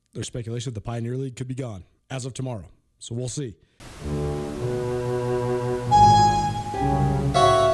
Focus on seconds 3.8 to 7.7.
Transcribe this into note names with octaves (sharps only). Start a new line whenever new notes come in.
D2
B2
G#1 A#2 G#5
C2 F#2 C#3 G4 G#5
A2 F#4 C#5 E5 F5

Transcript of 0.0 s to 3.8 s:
there's speculation that the Pioneer League could be gone as of tomorrow. So we'll see.